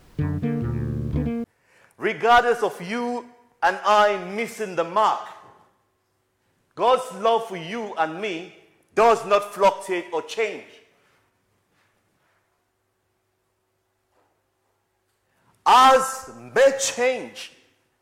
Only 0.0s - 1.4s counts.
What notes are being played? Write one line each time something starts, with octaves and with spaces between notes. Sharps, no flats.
F#2 D3
D3 A#3
D2 A#2
D2 D3 D#3 B3
A#3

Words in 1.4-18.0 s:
regardless of you and I missing the mark, God's love for you and me does not fluctuate or change. Ours may change,